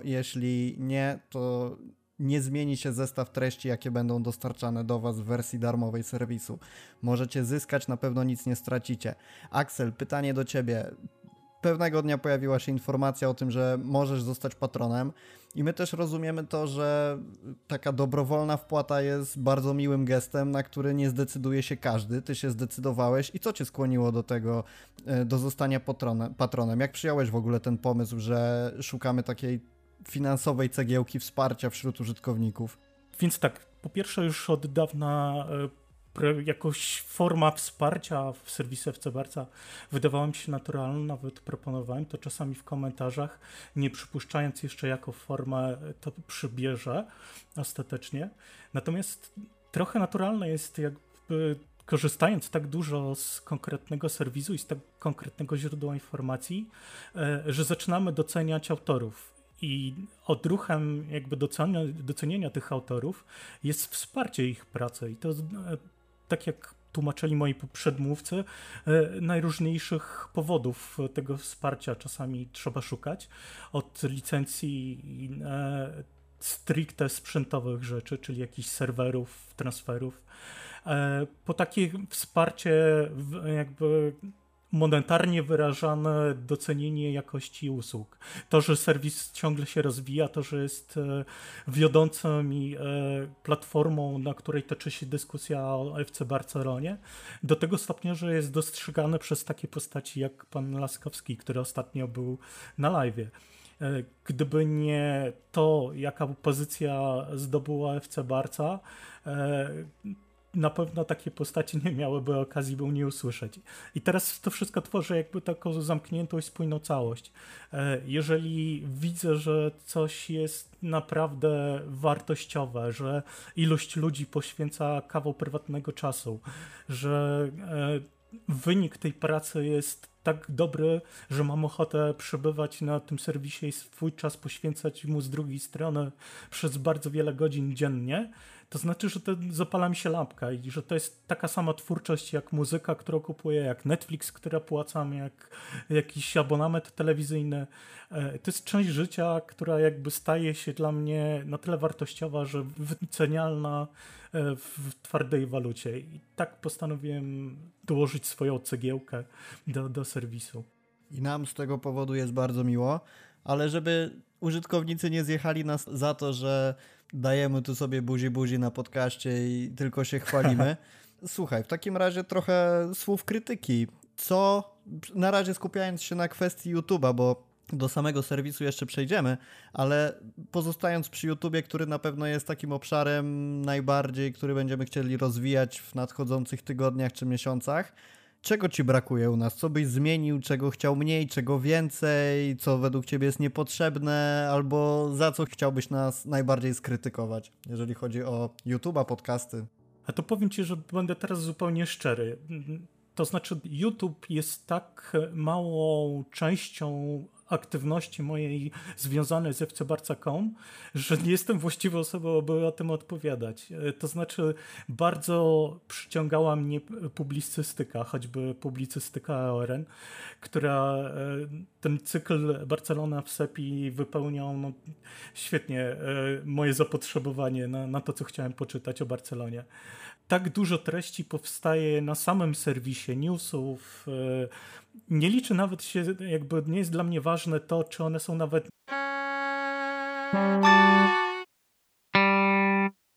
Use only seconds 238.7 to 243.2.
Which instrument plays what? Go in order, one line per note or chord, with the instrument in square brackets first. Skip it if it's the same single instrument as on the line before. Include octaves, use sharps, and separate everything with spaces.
[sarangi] C#4
[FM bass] G3
[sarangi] F#4 [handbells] A5 D6 A6
[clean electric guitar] G3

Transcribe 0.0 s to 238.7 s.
Jeśli nie, to nie zmieni się zestaw treści, jakie będą dostarczane do Was w wersji darmowej serwisu. Możecie zyskać, na pewno nic nie stracicie. Axel, pytanie do Ciebie. Pewnego dnia pojawiła się informacja o tym, że możesz zostać patronem, i my też rozumiemy to, że taka dobrowolna wpłata jest bardzo miłym gestem, na który nie zdecyduje się każdy. Ty się zdecydowałeś i co cię skłoniło do tego, e, do zostania patronem? Jak przyjąłeś w ogóle ten pomysł, że szukamy takiej finansowej cegiełki wsparcia wśród użytkowników. Więc tak, po pierwsze już od dawna e, jakoś forma wsparcia w serwisie FC Barca wydawała mi się naturalna, nawet proponowałem to czasami w komentarzach, nie przypuszczając jeszcze jaką formę to przybierze ostatecznie. Natomiast trochę naturalne jest jakby korzystając tak dużo z konkretnego serwisu i z tak konkretnego źródła informacji, e, że zaczynamy doceniać autorów i odruchem jakby docenia, docenienia tych autorów jest wsparcie ich pracy. I to e, tak jak tłumaczyli moi przedmówcy, najróżniejszych powodów tego wsparcia czasami trzeba szukać. Od licencji stricte sprzętowych rzeczy, czyli jakichś serwerów, transferów, po takie wsparcie jakby monetarnie wyrażane docenienie jakości usług. To, że serwis ciągle się rozwija, to, że jest e, wiodącą i e, platformą, na której toczy się dyskusja o FC Barcelonie, do tego stopnia, że jest dostrzegane przez takie postaci jak pan Laskowski, który ostatnio był na live. E, gdyby nie to, jaka pozycja zdobyła FC Barca, na pewno takie postacie nie miałyby okazji by mnie usłyszeć. I teraz to wszystko tworzy jakby taką zamkniętą i spójną całość. E, jeżeli widzę, że coś jest naprawdę wartościowe, że ilość ludzi poświęca kawał prywatnego czasu, że e, wynik tej pracy jest tak dobry, że mam ochotę przebywać na tym serwisie i swój czas poświęcać mu z drugiej strony przez bardzo wiele godzin dziennie, to znaczy, że to zapala mi się lampka i że to jest taka sama twórczość jak muzyka, którą kupuję, jak Netflix, która płacam, jak jakiś abonament telewizyjny. E, to jest część życia, która jakby staje się dla mnie na tyle wartościowa, że wycenialna e, w twardej walucie. I tak postanowiłem dołożyć swoją cegiełkę do, do serwisu. I nam z tego powodu jest bardzo miło, ale żeby użytkownicy nie zjechali nas za to, że dajemy tu sobie buzi buzi na podcaście i tylko się chwalimy. Słuchaj, w takim razie trochę słów krytyki. Co, na razie skupiając się na kwestii YouTube'a, bo do samego serwisu jeszcze przejdziemy, ale pozostając przy YouTubie, który na pewno jest takim obszarem najbardziej, który będziemy chcieli rozwijać w nadchodzących tygodniach czy miesiącach, czego ci brakuje u nas? Co byś zmienił, czego chciał mniej, czego więcej, co według ciebie jest niepotrzebne, albo za co chciałbyś nas najbardziej skrytykować, jeżeli chodzi o YouTube'a, podcasty? A to powiem ci, że będę teraz zupełnie szczery. To znaczy, YouTube jest tak małą częścią aktywności mojej związanej z fcbarca.com, że nie jestem właściwą osobą, aby o tym odpowiadać. E, to znaczy bardzo przyciągała mnie publicystyka, choćby publicystyka ORN, która e, ten cykl Barcelona w Sepi wypełniał no, świetnie e, moje zapotrzebowanie na, na to, co chciałem poczytać o Barcelonie. Tak dużo treści powstaje na samym serwisie, newsów, nie liczy nawet się, jakby nie jest dla mnie ważne to, czy one są nawet